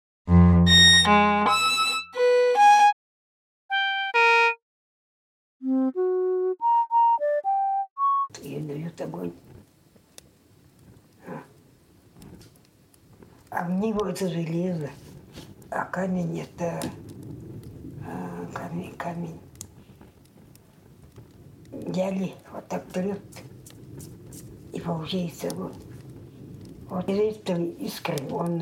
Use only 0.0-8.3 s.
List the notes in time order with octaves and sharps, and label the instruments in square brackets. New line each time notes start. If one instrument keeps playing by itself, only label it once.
[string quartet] F2
A#6
G#3
E6
B4
G#5
[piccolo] G5
[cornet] A#4 [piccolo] D#7
[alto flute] C4
F#4
A#5
A#5
D5
G5
C#6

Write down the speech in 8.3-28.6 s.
и дают огонь. А, в него это железо, а камень это а, камень, камень. Взяли, вот так трет, и получается огонь. Вот из этой искры он